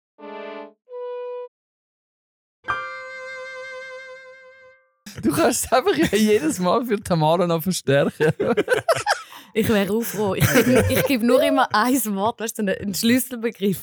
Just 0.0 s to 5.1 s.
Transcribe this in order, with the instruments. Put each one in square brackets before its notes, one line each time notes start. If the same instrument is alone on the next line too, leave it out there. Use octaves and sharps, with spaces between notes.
[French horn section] G#3 A3 D4
B4
[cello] C5 [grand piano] D6 F6 G6